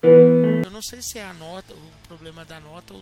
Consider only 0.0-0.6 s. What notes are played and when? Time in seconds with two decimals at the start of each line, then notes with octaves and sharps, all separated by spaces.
0.03 E3 B3
0.44 A3